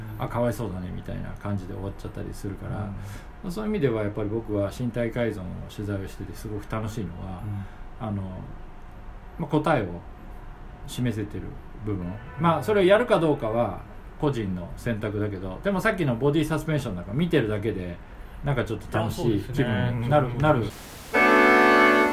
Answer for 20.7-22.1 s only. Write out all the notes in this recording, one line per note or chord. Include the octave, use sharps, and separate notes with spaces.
A3 B3 C#4 D4 F#4 A4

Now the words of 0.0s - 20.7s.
うん。あかわいそうだねみたいな感じで終わっちゃったりするから、そういう意味ではやっぱり僕は身体改造の取材をしててすごく楽しいのは、あの、まあ、答えを示せてる部分。まあそれをやるかどうかは個人の選択だけどでもさっきのボディサスペンションなんか見てるだけでなんかちょっと楽しい気分になる,、うんなる。